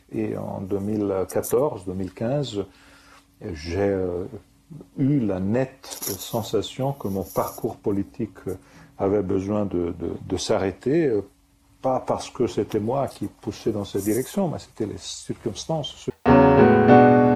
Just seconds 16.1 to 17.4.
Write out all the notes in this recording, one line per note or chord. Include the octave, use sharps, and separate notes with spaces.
E2 C#3 F#3
A2 G#3 B3 F#4
B2 G#3 D4 F#4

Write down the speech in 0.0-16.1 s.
Et en 2014, 2015, j'ai euh, eu la nette sensation que mon parcours politique avait besoin de, de, s'arrêter. Pas parce que c'était moi qui poussais dans cette direction, mais c'était les circonstances, ce